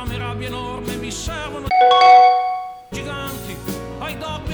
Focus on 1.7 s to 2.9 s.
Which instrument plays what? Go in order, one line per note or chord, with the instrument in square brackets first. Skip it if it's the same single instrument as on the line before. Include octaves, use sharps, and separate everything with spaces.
[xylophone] F#5
B4
C#6
F#5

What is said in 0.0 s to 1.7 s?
mia rabbia enorme mi servono